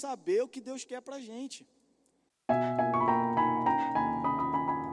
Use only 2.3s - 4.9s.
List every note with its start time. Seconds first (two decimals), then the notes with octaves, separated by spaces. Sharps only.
2.49 B2 E5 G#5
2.78 A#3 E5 G#5
2.94 C#6
3.00 B5
3.07 A#3 G5 A#5
3.37 D#4 G#5 B5
3.66 C#4 G5 A#5
3.95 D#2 G#5 B5
4.24 C#4 B5 D#6
4.39 B5 D#6
4.54 C#4 G#5 B5
4.68 G#5 B5